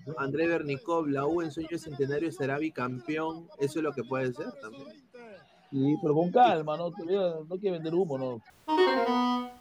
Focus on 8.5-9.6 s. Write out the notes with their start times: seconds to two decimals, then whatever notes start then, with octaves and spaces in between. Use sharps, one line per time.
8.68 D#4
8.77 F#4
8.87 C4
8.96 A#3
9.05 B3